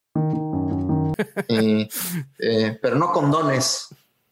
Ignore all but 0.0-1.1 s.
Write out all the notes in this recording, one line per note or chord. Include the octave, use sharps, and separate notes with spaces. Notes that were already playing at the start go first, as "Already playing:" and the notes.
D#3
D#3
F#2
F#2
D#3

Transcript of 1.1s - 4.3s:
Eh, pero no con dones.